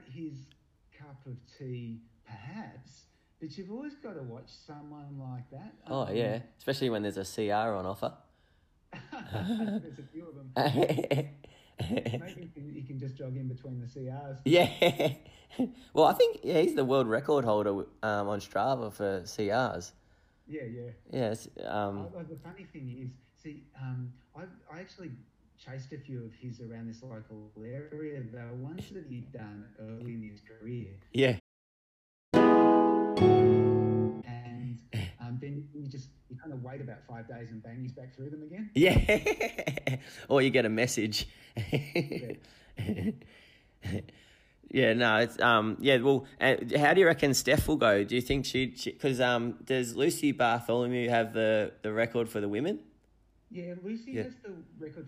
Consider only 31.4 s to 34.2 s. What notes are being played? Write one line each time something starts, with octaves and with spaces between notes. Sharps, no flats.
G#3 B3 E4 G4
D2 A2 F#4 C#6